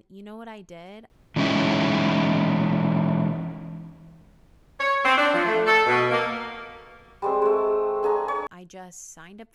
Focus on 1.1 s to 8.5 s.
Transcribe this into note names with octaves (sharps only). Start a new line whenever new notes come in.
E3 G#3 C#4 D#4 E4
C#5
C4
D4
F3
A3
A4
B2
A#3
G3 G#3 C4
G#3 A3
D4 G#4 G#5 A#5
C#5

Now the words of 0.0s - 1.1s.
you know what I did?